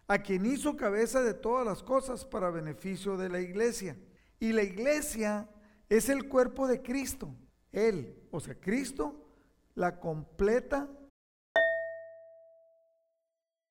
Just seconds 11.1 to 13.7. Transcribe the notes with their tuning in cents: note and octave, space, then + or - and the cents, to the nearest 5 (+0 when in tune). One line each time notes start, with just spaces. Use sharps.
E5 -5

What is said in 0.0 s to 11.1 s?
a quien hizo cabeza de todas las cosas para beneficio de la iglesia. Y la iglesia es el cuerpo de Cristo. Él, o sea, Cristo, la completa